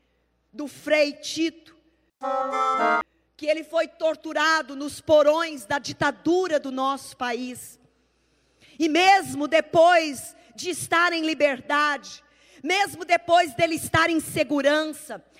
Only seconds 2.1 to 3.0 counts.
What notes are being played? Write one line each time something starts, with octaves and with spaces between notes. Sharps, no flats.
C4 C#4
C4 A4 C6 D6
A3 A#3 D#4 F5